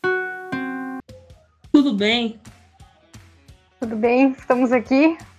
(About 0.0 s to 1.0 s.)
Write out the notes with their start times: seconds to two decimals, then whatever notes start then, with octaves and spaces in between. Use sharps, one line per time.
0.04 F#4
0.52 C4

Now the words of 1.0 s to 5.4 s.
Tudo bem? Tudo bem? Estamos aqui.